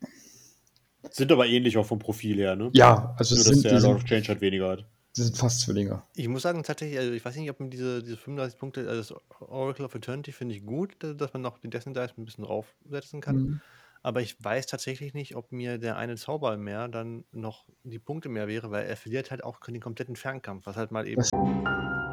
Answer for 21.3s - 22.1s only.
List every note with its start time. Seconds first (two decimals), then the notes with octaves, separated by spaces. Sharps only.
21.33 C#2 C3 G3 G5
21.66 F6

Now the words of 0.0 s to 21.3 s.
Sind aber ähnlich auch vom Profil her, ne? Ja, also Nur, dass der Lord of Change halt weniger hat. Die sind fast Zwillinge. Ich muss sagen, tatsächlich, also ich weiß nicht, ob man diese, diese 35 Punkte, also das Oracle of Eternity finde ich gut, dass man noch den Destiny Dice ein bisschen draufsetzen kann. Mhm. Aber ich weiß tatsächlich nicht, ob mir der eine Zauber mehr dann noch die Punkte mehr wäre, weil er verliert halt auch den kompletten Fernkampf, was halt mal eben das